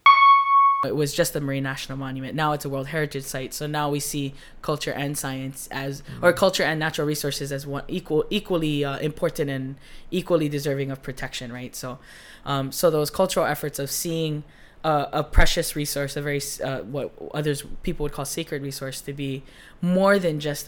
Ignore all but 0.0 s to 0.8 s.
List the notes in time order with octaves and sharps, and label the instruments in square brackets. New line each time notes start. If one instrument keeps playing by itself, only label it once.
[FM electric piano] C#6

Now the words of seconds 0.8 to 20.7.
it was just a marine national monument. Now it's a World Heritage Site. So now we see culture and science as, or culture and natural resources as one equal, equally uh, important and equally deserving of protection, right? So, um, so those cultural efforts of seeing uh, a precious resource, a very uh, what others people would call sacred resource, to be more than just